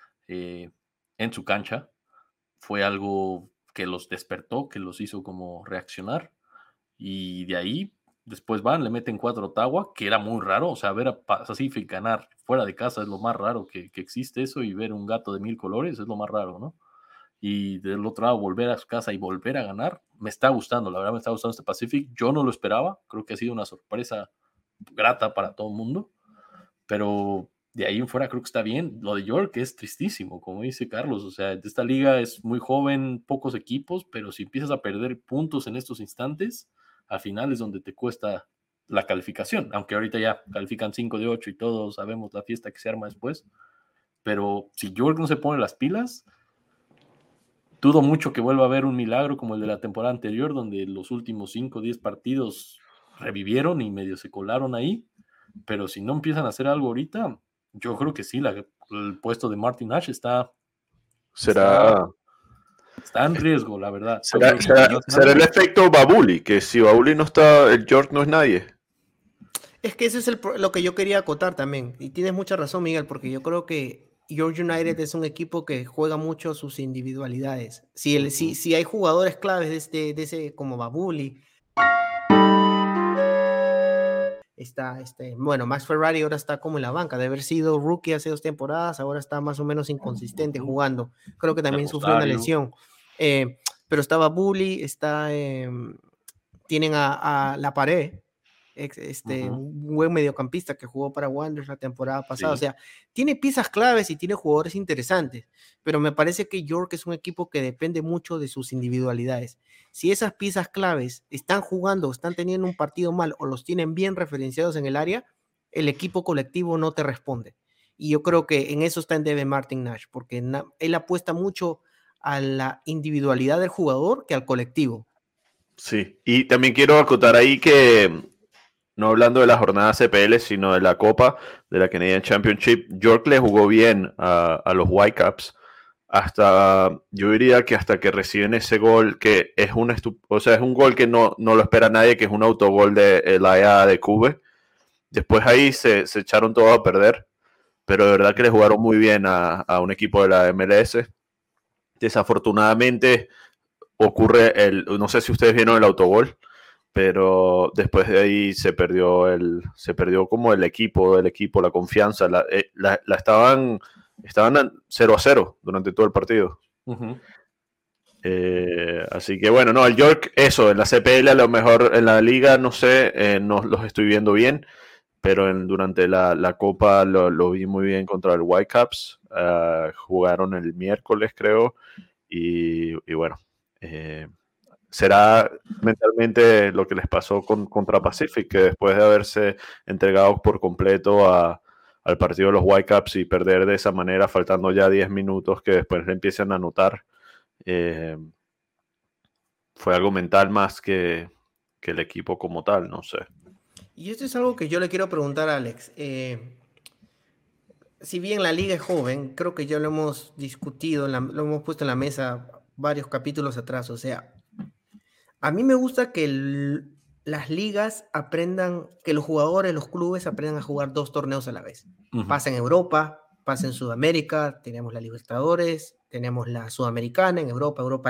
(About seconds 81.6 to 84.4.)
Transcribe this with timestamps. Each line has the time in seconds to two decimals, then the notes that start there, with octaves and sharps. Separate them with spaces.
81.77 F5 C#6 F6 A#6
82.30 G3 D#4 A4 B5
82.95 F4
83.16 C#5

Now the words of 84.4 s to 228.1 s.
está, este, bueno, Max Ferrari ahora está como en la banca, de haber sido rookie hace dos temporadas, ahora está más o menos inconsistente jugando. Creo que también sufrió una lesión. Eh, pero estaba Bully, está, em, tienen a, La Pared, este, un buen mediocampista que jugó para Wanderers la temporada pasada. O sea, tiene piezas claves y tiene jugadores interesantes, pero me parece que York es un equipo que depende mucho de sus individualidades. Si esas piezas claves están jugando, están teniendo un partido mal o los tienen bien referenciados en el área, el equipo colectivo no te responde. Y yo creo que en eso está en debe Martin Nash, porque él apuesta mucho a la individualidad del jugador que al colectivo. Sí, y también quiero acotar ahí que no hablando de la jornada CPL, sino de la Copa de la Canadian Championship, York le jugó bien a, los Whitecaps hasta, yo diría que hasta que reciben ese gol, que es un, o sea, es un gol que no, no lo espera nadie, que es un autogol de la de Cube. Después ahí se, echaron todo a perder, pero de verdad que le jugaron muy bien a, a un equipo de la MLS. Desafortunadamente ocurre el, no sé si ustedes vieron el autogol, pero después de ahí se perdió el se perdió como el equipo el equipo la confianza la, eh, estaban estaban 0 a 0 durante todo el partido. Eh, así que bueno no el York eso en la CPL a lo mejor en la liga no sé eh, no los estoy viendo bien pero en, durante la, copa lo, vi muy bien contra el Whitecaps jugaron el miércoles creo y, y bueno será mentalmente lo que les pasó con, contra Pacific, que después de haberse entregado por completo al partido de los Whitecaps y perder de esa manera, faltando ya 10 minutos, que después le empiecen a anotar, eh, fue algo mental más que, el equipo como tal, no sé. Y esto es algo que yo le quiero preguntar a Alex. Eh, si bien la liga es joven, creo que ya lo hemos discutido, lo hemos puesto en la mesa varios capítulos atrás, o sea, a mí me gusta que las ligas aprendan, que los jugadores, los clubes aprendan a jugar dos torneos a la vez. Pasa en Europa, pasa en Sudamérica, tenemos la Libertadores, tenemos la Sudamericana en Europa, Europa